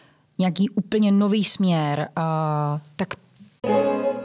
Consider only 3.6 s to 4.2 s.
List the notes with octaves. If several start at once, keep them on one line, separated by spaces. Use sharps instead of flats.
G#3 B3 C#4 G#4 C5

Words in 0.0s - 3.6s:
nějaký úplně nový směr, tak